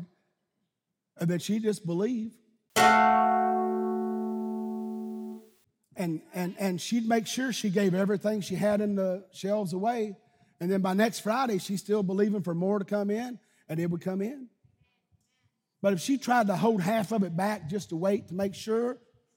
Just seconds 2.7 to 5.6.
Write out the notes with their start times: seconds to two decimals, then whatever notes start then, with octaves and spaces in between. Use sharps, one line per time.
2.76 A3 F#4 F5 F#5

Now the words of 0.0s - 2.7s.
Uh, and then she just believed.